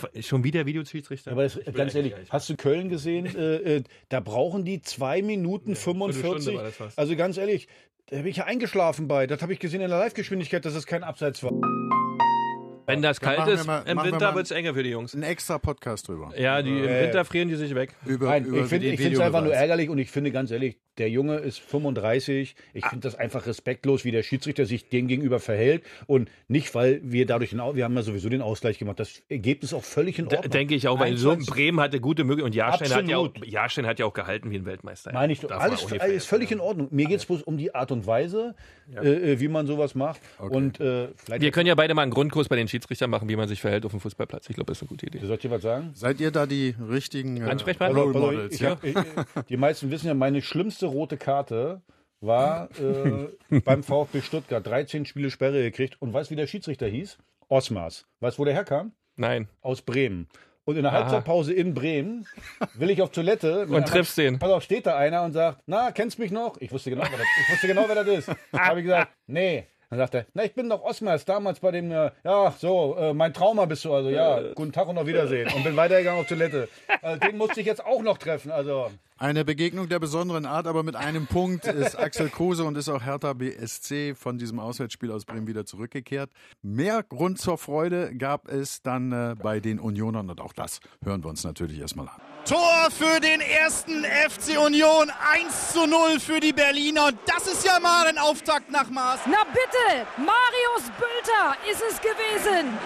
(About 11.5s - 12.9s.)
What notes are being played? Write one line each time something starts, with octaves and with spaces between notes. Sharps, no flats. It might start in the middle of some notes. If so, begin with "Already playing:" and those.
Already playing: C3 F3 A#3
D#6
C6
A#5